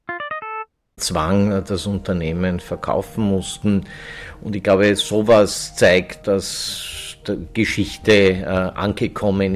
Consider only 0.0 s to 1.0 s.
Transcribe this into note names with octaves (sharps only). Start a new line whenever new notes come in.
F4
D5
D#5
A4